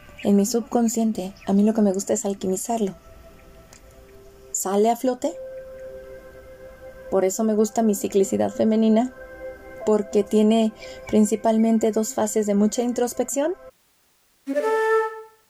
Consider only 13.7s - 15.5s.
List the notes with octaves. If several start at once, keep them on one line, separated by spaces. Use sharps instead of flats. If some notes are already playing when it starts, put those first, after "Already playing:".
C#4
D5
A4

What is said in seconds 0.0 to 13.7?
en mi subconsciente, a mí lo que me gusta es alquimizarlo. Sale a flote. Por eso me gusta mi ciclicidad femenina, porque tiene principalmente dos fases de mucha introspección,